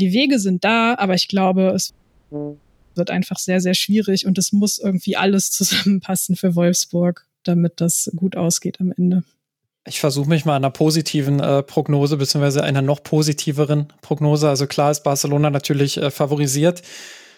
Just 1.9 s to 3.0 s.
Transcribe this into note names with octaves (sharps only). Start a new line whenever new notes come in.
D3